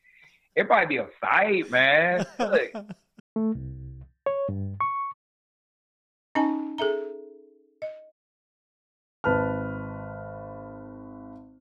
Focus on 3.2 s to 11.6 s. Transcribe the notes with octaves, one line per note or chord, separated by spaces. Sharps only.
A3
C2
C#5
G2
C#6
C#4 D#4 D#5 G#5 A5
G#4 A4 E5 A#5
D#5
G#1 B4 A5 F6